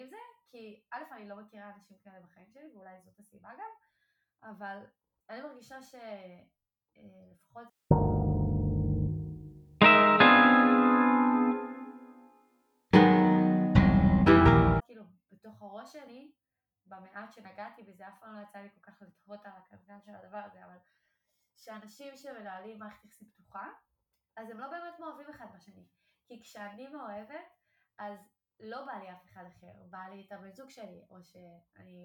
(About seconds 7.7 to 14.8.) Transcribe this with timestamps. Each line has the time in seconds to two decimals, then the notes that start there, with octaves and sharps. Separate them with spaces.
7.91 G1 D2 D#3
9.82 G#3 D#4 A#4 E5
10.20 B3 C4 D4 F4 G#4
12.93 D#3 F#3 G#3 B3
13.75 E1 C2 F#3
14.26 F2 E3 G3 E4
14.45 A#1 D#2 A#4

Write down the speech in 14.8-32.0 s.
כאילו בתוך הראש שלי, במעט שנגעתי בזה, אף פעם לא יצא לי כל כך לטעות על הקנקן של הדבר הזה, אבל שאנשים שמנהלים מערכת יחסים פתוחה, אז הם לא באמת מאוהבים אחד בשני. כי כשאני מאוהבת, אז לא בא לי אף אחד אחר, בא לי את הבן זוג שלי, או שאני